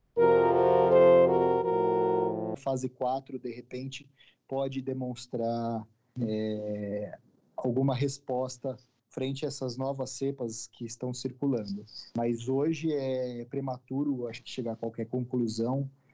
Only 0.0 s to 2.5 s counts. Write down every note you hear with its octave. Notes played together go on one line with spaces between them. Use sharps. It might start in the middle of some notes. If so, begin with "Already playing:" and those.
F2 C3 F3 F#4 A#4
F#4 A#4
A4 C5
F#4 A#4
A2 F3 F#4 A#4